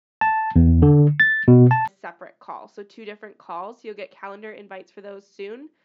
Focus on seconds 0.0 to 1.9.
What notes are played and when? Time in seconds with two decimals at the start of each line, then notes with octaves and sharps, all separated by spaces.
0.21 A5
0.56 E2
0.82 D3
1.20 A6
1.48 B2
1.71 A5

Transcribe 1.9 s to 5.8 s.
separate call. So two different calls. You'll get calendar invites for those soon.